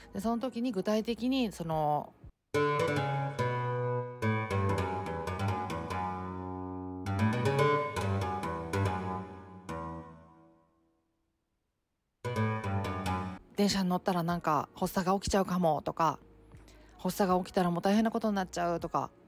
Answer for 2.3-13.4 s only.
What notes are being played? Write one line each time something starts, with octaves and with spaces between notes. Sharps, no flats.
D3
E3
D3
C#3
B2
A2
G2
E2
F#2
E2
F#2
G2
F#2
E2
F#2
G2
A2
B2
C#3
D3
F#2
G2
F#2
E2
G2
F#2
E2
B2
A2
G2
F#2
F#2